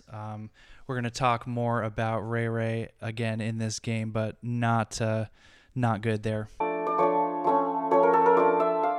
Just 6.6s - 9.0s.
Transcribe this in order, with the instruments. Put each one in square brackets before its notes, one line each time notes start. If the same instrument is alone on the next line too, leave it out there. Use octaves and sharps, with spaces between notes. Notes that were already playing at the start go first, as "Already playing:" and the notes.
Already playing: [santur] F3 A3 D4 D5
D5
F3 A3 D4 C#5
F3 A3 C#4
F3 A3 C#4 C#5
A#4
A4
A#4
A3 D4 F4 D5
E5
F5